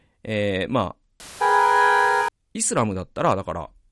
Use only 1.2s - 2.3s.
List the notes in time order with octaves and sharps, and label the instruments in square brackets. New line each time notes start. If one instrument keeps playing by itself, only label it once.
[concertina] G#4 A#4 B4 G5 G#5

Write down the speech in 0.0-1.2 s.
えー、まあ、